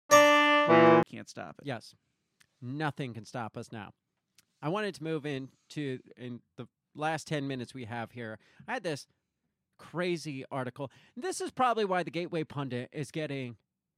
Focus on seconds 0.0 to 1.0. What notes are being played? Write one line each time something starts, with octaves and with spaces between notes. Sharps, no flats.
D4 D5 A#5 D6
A#2 E3